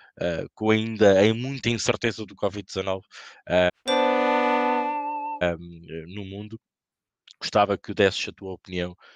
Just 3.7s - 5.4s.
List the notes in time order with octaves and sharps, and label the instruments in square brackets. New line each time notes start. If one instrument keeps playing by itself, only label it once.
[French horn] B3 [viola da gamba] D4 [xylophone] C5 [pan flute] A5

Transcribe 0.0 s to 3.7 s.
uh, com ainda em muita incerteza do Covid-19